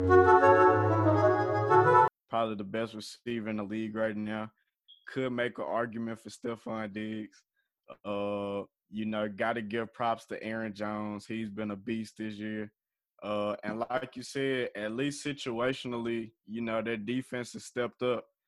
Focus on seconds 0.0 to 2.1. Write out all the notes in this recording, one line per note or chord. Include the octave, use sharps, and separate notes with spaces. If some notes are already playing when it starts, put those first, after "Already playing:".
Already playing: F#2
F#4
F#4 A4
G#2 A4 C#5
F#4 A4
E4
D#4
G#4
F#4
A2 G#4
A2 G#4
C#3 F#4 A4
D#3 B4
A4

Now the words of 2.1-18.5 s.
probably the best receiver in the league right now. Could make an argument for Stefon Diggs. Uh, you know, got to give props to Aaron Jones. He's been a beast this year. Uh, and like you said, at least situationally, you know, their defense has stepped up.